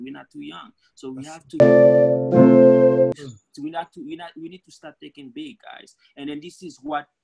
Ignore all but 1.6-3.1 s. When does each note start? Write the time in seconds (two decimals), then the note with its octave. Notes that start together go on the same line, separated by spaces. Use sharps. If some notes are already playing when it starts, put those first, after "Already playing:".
Already playing: C3 A3 F4 D5
2.31 C3 A3 F4 C5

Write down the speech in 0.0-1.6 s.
We're not too young. So we That's have to.